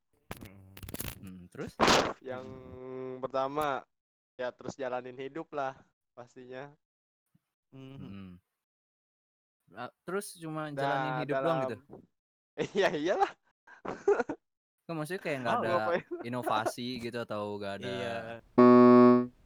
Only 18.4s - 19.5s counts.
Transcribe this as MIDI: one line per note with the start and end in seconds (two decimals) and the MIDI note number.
18.58 19.20 47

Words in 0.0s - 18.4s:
Mm. Hmm, terus? yang pertama ya terus jalanin hidup lah pastinya. Hmm. Ah, Terus cuma Nah, jalanin hidup doang gitu. iya iyalah Kan maksudnya kayak nggak ada inovasi gitu atau nggak ada Iya.